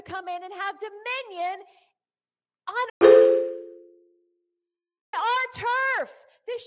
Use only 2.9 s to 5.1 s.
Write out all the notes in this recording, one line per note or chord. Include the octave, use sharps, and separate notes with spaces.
F4 G#4 A4 C5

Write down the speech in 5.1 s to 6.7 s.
our turf. This